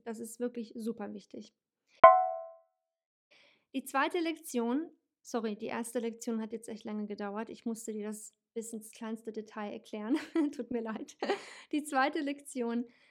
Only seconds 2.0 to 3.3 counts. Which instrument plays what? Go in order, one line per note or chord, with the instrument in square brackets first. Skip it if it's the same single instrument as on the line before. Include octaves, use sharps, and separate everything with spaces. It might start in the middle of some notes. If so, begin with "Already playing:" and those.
[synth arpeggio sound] E5 F#5 C6